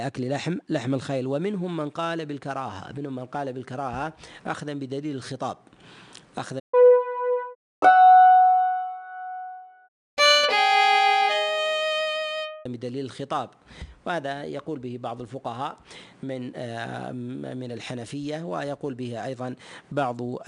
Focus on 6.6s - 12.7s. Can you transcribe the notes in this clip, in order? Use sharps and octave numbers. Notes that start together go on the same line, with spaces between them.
B4
F#5 C#6 E6
D5 F#6
G#4 G5
D#5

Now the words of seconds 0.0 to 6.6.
أكل لحم لحم الخيل. ومنهم من قال بالكراهة منهم من قال بالكراهة أخذا بدليل الخطاب أخذا